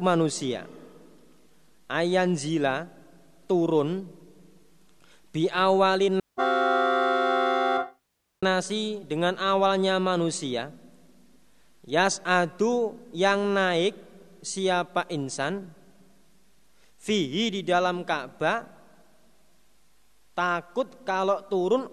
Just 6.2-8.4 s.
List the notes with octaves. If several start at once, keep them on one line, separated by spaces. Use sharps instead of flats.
C4 F#4 G4 F5